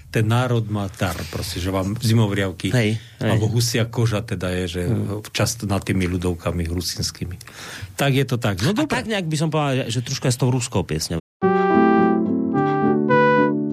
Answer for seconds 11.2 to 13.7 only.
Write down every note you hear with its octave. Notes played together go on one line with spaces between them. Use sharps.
F#3 G4
A3 C4 E4
F#3
A3 C4 E4
D3 G4
A3 D4 F#4
D3 B4
A3 D4 F#4